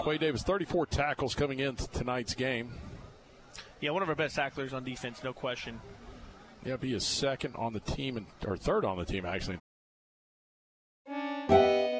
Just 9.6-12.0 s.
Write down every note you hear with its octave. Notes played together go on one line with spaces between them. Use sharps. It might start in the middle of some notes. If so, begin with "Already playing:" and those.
C#4 D4
B3 G4 D#5 E5 F#5